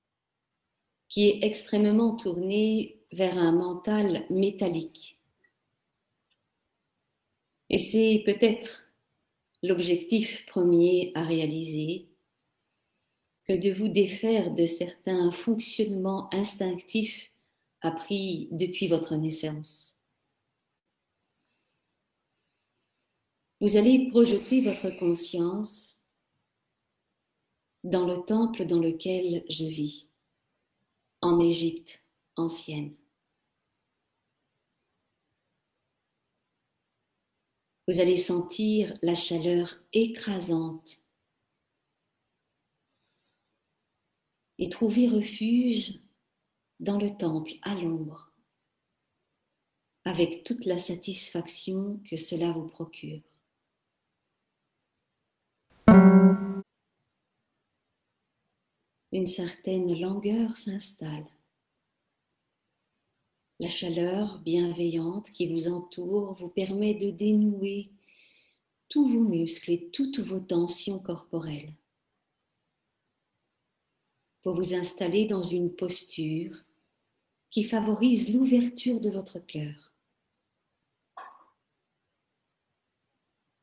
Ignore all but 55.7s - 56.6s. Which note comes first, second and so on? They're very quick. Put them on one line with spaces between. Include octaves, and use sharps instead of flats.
A3 F#3 G3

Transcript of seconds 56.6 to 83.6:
Une certaine langueur s'installe. La chaleur bienveillante qui vous entoure vous permet de dénouer tous vos muscles et toutes vos tensions corporelles pour vous installer dans une posture qui favorise l'ouverture de votre cœur.